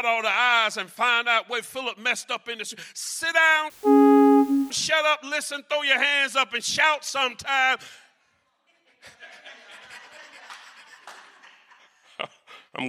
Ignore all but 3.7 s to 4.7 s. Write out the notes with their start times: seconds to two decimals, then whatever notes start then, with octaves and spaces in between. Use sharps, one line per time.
3.85 C#4 G#4
4.47 C#4